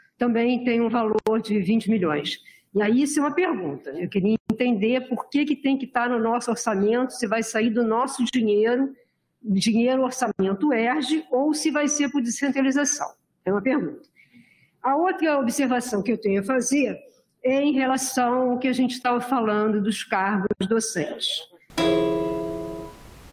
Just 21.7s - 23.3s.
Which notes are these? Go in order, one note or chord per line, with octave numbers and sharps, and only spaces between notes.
D#2 C#3 F3 E4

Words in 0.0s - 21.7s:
também tem um valor de 20 milhões. E aí isso é uma pergunta. Eu queria entender por que, que tem que estar no nosso orçamento, se vai sair do nosso dinheiro dinheiro orçamento ERG ou se vai ser por descentralização. É uma pergunta. A outra observação que eu tenho a fazer é em relação ao que a gente estava falando dos cargos docentes.